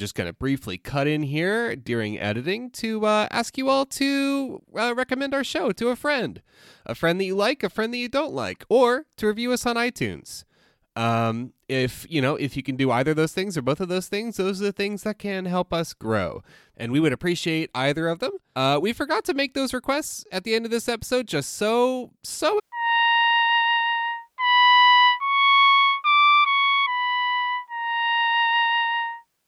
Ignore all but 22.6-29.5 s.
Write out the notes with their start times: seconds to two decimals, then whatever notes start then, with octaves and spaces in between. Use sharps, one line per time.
22.74 A#5
24.40 B5
25.23 C#6
26.05 D6
26.46 C#6
26.87 B5
27.70 A#5